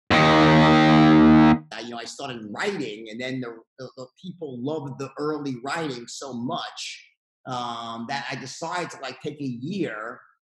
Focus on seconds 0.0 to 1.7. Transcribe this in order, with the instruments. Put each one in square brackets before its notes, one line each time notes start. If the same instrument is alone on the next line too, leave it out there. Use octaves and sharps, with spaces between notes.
[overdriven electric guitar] D#2 D#3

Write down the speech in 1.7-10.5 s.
I, you know, I started writing, and then the, the, the people loved the early writing so much um, that I decided to like take a year